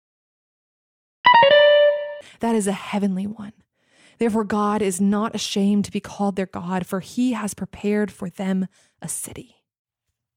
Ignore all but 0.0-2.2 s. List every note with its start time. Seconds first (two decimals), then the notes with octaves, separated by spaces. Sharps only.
1.26 B5
1.34 A#5
1.43 C#5
1.51 D5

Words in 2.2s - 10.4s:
That is a heavenly one. Therefore, God is not ashamed to be called their God, for he has prepared for them a city.